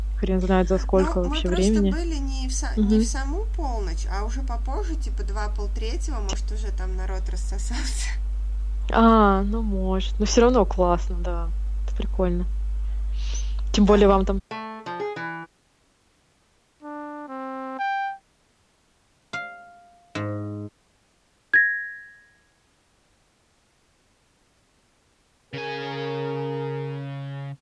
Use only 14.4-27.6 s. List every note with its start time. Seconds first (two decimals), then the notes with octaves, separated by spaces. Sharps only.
14.51 A3
14.86 F3
15.00 G#4
15.16 E3
16.83 D4
17.28 C4
17.79 G5
19.33 F5
20.15 G#2
21.54 G#6 A#6
25.53 C#3 G#4 A#4 G#5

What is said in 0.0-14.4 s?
хрен знает за сколько Но вообще мы времени. Мы просто были не в, са- угу. не в саму полночь, а уже попозже, типа два полтретьего, может, уже там народ рассосался. А, ну может. Но все равно классно, да. Это прикольно. Тем более вам там